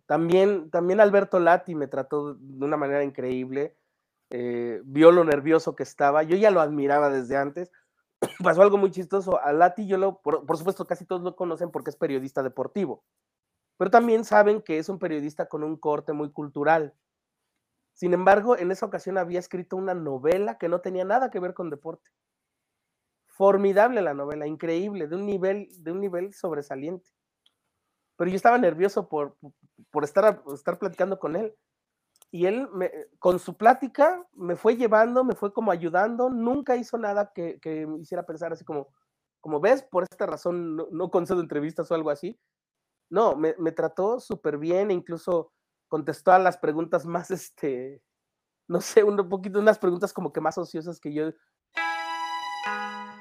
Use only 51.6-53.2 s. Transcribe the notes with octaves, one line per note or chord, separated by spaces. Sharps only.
E4 G#5 B5
G#3 B4